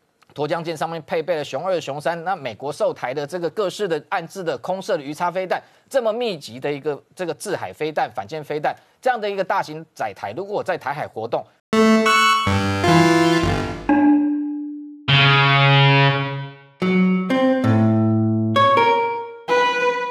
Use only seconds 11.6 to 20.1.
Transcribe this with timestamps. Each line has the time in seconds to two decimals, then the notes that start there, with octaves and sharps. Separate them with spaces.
11.73 A3
12.06 C#6 E6 F#6
12.46 G2
12.84 E3 F4
13.43 G1
13.89 D4
15.09 C#3
16.82 F#3
17.30 C4
17.64 A2
18.56 C#5
18.77 A#4
19.48 B4